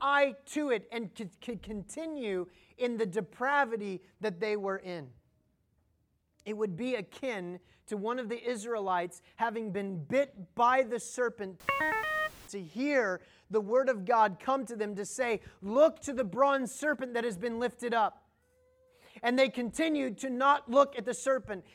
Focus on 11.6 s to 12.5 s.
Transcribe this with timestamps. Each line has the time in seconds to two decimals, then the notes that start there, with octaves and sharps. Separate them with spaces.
11.69 C#5
11.80 D#4
11.92 A4
12.03 D#5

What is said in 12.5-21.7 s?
to hear the word of God come to them to say, Look to the bronze serpent that has been lifted up and they continued to not look at the serpent.